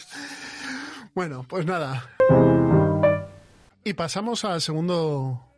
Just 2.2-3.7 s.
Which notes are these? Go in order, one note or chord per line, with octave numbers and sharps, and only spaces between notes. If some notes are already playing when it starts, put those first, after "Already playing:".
Already playing: C5
E2 C3 E3 G#3
G2 D#3 G3
D5